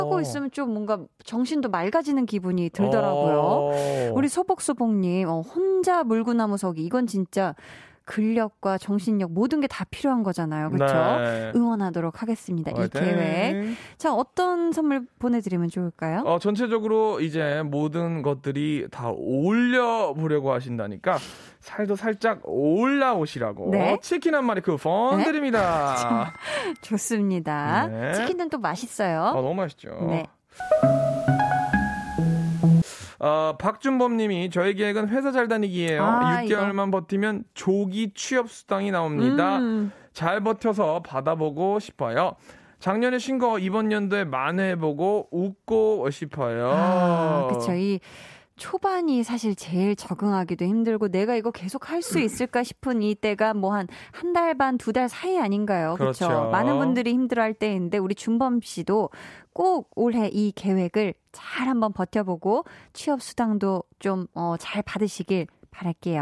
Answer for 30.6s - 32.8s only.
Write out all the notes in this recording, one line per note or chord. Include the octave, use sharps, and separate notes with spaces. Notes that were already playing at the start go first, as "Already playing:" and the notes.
Already playing: F#5
D#5
C#3 E5
C#3 F#5
G#5
F#5
C#2 G#5
E3
E3